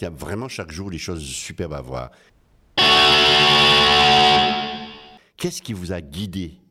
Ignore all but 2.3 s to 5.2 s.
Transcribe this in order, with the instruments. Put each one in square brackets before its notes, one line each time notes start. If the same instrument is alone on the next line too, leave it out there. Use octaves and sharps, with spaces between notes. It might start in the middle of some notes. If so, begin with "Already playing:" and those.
[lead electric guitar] A3 F#4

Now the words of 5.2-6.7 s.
Qu'est-ce qui vous a guidé?